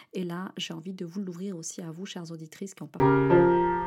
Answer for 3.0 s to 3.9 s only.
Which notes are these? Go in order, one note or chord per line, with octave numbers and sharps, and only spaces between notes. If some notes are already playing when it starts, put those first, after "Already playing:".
Already playing: C#3 G4 A#4
F3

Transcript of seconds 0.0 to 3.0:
et là j'ai envie de vous l'ouvrir aussi à vous chères auditrices qui n'ont pas